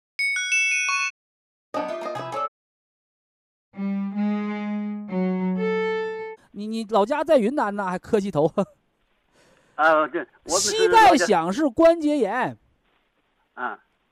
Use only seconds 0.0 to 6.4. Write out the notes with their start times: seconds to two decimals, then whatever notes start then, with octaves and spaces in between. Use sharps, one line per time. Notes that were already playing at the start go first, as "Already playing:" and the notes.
0.19 C#7
0.36 F#6
0.52 E7
0.71 D#7
0.89 C#6
1.74 F#3 B3 C#4 D4 G4 D#5
1.88 D#4 F4 E5
2.01 A#3 D#5 A#5 C6
2.15 C3 F3 C#4 E4 G#4 B4 E5
2.32 C4 G#4 A4 C#5 D5 E5 E6
3.76 G3
4.16 G#3
5.09 F#3
5.57 A4